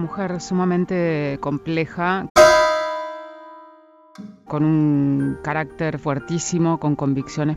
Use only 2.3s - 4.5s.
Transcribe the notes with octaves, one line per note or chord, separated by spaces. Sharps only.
D#4 E4 E5 F5 B5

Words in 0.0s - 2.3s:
mujer sumamente compleja,